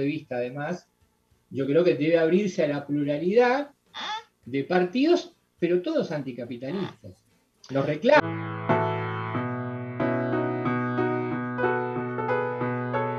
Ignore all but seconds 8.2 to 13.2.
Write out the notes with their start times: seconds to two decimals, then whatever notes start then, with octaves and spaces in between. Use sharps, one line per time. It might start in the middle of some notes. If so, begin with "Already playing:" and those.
Already playing: A2 E3 G#4 B4
8.69 A2 E3 F#4 A4
9.35 B2
10.00 B2 C#4 E4
10.32 D#4 F#4
10.65 B2
10.98 D#4 F#4
11.31 B2
11.58 B4
11.63 F#4 A4
11.96 B2
12.18 A4
12.28 G#4 B4
12.61 B2
12.93 A4 C#5